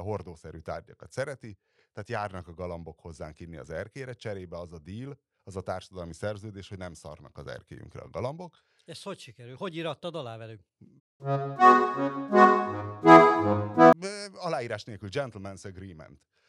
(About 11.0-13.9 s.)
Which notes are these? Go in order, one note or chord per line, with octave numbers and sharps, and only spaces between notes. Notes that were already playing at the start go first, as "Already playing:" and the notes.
C#3
G#3 B3 F#4
C#3
G#3 B3 F#4
G#2
E3 B3 E4 G#4
G#2
E3 B3 E4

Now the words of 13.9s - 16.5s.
Aláírás nélkül, gentleman's agreement.